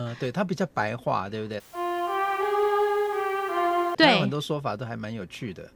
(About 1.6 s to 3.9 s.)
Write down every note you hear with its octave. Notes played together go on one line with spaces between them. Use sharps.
F4
G4
G#4
G4
F4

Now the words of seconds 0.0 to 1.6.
嗯、对他比较白话，对不对？